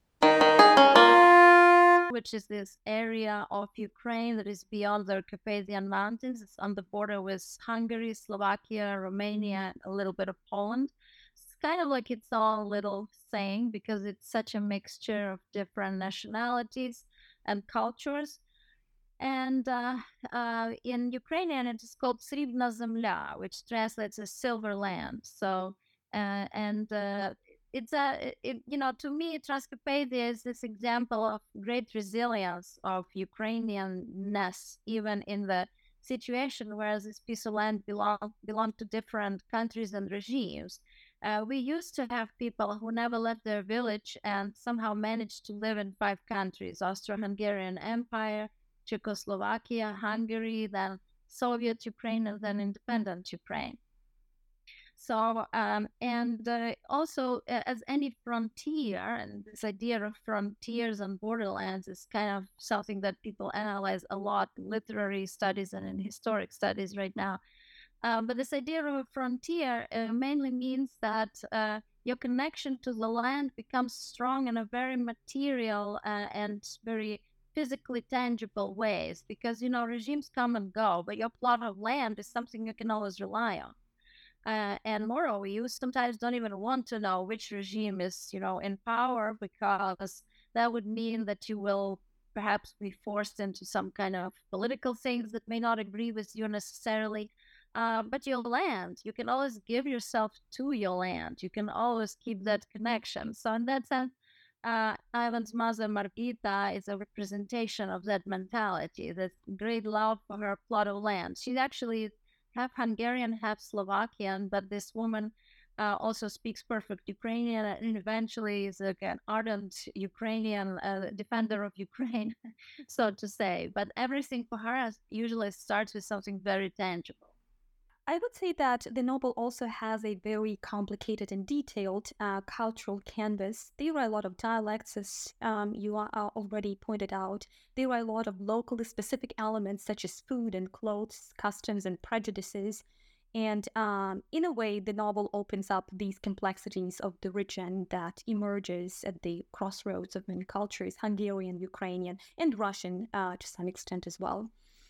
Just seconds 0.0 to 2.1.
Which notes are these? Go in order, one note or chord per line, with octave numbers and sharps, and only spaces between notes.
D#3 D#4
D#3
G#4
C#4
A#3 F4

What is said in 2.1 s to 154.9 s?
which is this area of Ukraine that is beyond the Carpathian Mountains. It's on the border with Hungary, Slovakia, Romania, a little bit of Poland It's kind of like its all a little saying because it's such a mixture of different nationalities and cultures. And uh, uh, in Ukrainian, it is called Sribna Zemlya, which translates as silver land. So, uh, and uh, it's a it, you know to me Transcarpathia is this example of great resilience of Ukrainianness even in the situation where this piece of land belong belong to different countries and regimes. Uh, we used to have people who never left their village and somehow managed to live in five countries: Austro-Hungarian Empire, Czechoslovakia, Hungary, then Soviet Ukraine, and then independent Ukraine. So, um, and uh, also as any frontier, and this idea of frontiers and borderlands is kind of something that people analyze a lot in literary studies and in historic studies right now. Um, but this idea of a frontier uh, mainly means that uh, your connection to the land becomes strong in a very material uh, and very physically tangible ways because you know regimes come and go but your plot of land is something you can always rely on uh, and moreover, you sometimes don't even want to know which regime is, you know, in power because that would mean that you will perhaps be forced into some kind of political things that may not agree with you necessarily. Uh, but your land, you can always give yourself to your land. You can always keep that connection. So in that sense, uh, Ivan's mother Margita is a representation of that mentality, that great love for her plot of land. She actually half Hungarian, half Slovakian, but this woman uh, also speaks perfect Ukrainian and eventually is like an ardent Ukrainian uh, defender of Ukraine, so to say. But everything for her usually starts with something very tangible. I would say that the novel also has a very complicated and detailed uh, cultural canvas. There are a lot of dialects, as um, you are already pointed out. There are a lot of locally specific elements such as food and clothes, customs and prejudices. And um, in a way, the novel opens up these complexities of the region that emerges at the crossroads of many cultures Hungarian, Ukrainian, and Russian uh, to some extent as well.